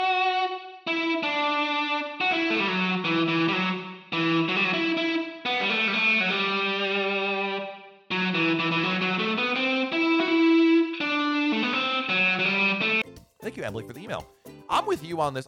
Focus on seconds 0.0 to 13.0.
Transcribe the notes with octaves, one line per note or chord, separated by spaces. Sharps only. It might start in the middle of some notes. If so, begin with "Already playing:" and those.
Already playing: F#4
E4
D4
F#4
E4
A3
G3
F#3
E3
E3
G3
F#3
E3
F#3
G3
F#3
E4
E4
B3
G3
A3
G3
A3
F#3
G3
F#3
E3
E3
E3
F#3
F#3
A3
B3
C4
E4
F#4
E4
D4
A3
B3
C4
F#3
F#3
G3
A3